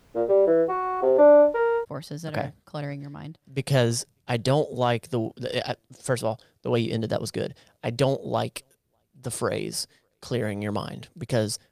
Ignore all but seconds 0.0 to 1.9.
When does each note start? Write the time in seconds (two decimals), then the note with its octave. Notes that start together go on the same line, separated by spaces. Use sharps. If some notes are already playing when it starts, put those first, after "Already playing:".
0.15 A#2
0.29 G3
0.47 E3
0.69 F#4
1.02 C3
1.18 D4
1.54 A#4